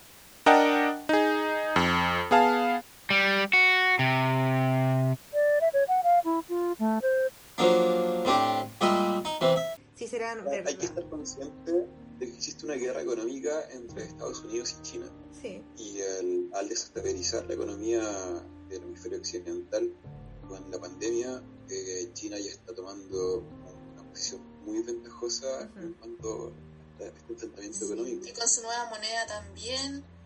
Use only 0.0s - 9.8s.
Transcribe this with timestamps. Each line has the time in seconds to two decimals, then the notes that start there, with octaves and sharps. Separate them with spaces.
0.46 D4 A#4 D#5 F#5 G5 A5
1.09 D#4 G#4
1.76 F2
2.31 B3 G#4 F5 A5
3.10 G3
3.53 F#4
3.99 C3
5.34 D5
5.61 E5
5.73 C#5
5.88 F#5
6.03 F5
6.25 E4
6.49 F4
6.79 A3
7.02 C5
7.58 F3 F#3 A#3 D4
8.25 A2 C4 D4 G4
8.81 A#2 G3 G#3 D#5 E5
9.25 D#4
9.41 C3 E3
9.56 E5